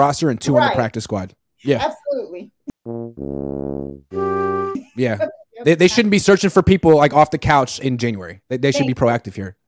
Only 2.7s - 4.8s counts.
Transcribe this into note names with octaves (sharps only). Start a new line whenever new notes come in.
A#2
C#2
F#2 G4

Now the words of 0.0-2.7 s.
roster and two on the practice squad. Yeah, absolutely.